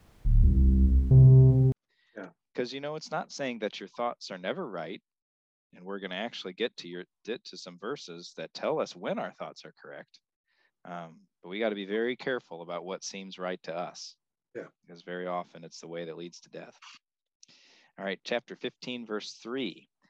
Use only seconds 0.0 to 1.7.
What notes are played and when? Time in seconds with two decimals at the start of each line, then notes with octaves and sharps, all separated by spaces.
0.25 D1
0.43 C2
1.11 C3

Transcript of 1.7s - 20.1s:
Yeah. Because you know, it's not saying that your thoughts are never right, and we're going to actually get to your get to some verses that tell us when our thoughts are correct. Um, but we got to be very careful about what seems right to us. Yeah. Because very often it's the way that leads to death. All right, chapter 15, verse 3.